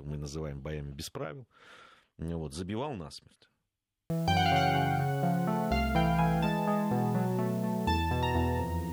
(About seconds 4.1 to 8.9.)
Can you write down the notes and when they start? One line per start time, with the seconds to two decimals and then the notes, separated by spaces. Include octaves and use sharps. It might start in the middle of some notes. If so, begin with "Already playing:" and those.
Already playing: E3
4.28 F#2 G5
4.37 F#5
4.46 F5
4.52 C#3 F#5
4.75 C#3
4.99 C#3
5.23 F3
5.47 A3
5.71 C2 F5
5.95 E3 G5
6.18 E3 G#5
6.42 G#3 A5
6.67 G#3
6.91 B2
7.15 F#3
7.39 A3
7.63 A3
7.87 E2 A5
8.11 B2
8.23 A#5
8.35 E2
8.59 F2